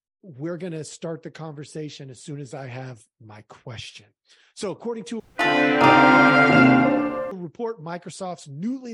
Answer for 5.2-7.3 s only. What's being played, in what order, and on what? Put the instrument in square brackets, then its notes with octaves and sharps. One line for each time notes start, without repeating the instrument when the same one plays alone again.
[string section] D3 C4 [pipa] F4 A4 [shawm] B4
[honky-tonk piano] C#2 D5 F7 [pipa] D#4 G4 [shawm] F5
[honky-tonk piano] D#2 C3 E7
D4 C5